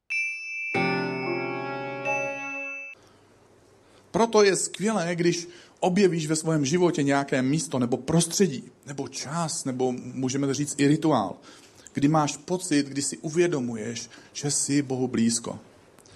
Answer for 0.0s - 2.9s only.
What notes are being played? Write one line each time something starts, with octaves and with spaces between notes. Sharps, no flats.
D7 E7
D2 C3 F3 D4 F4 G4 C#7
C#4 F4 G5
C#5 D#5 G#5 E7